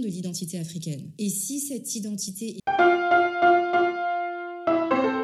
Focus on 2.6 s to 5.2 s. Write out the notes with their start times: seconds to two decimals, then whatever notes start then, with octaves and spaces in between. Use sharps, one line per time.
2.67 G5
2.79 F4 F5
3.11 F4 F5
3.42 F4 F5
3.73 F4 F5
4.67 E4 E5
4.91 C4 C5
5.04 A4